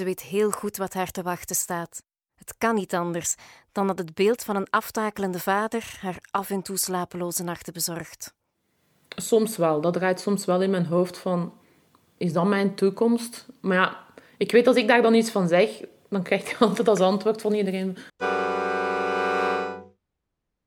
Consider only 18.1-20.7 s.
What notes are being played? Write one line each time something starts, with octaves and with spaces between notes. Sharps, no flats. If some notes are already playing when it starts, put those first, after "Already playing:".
F#2 G3 F#4 A4 B4